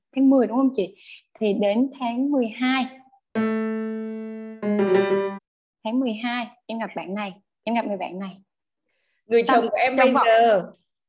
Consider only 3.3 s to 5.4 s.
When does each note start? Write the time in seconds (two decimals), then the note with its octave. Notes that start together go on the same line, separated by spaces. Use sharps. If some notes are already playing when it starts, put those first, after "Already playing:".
3.35 A3
4.62 G#3
4.79 G3
4.87 F#3
4.95 G3
5.10 G3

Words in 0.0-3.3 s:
Tháng 10 đúng không chị? Thì đến tháng 12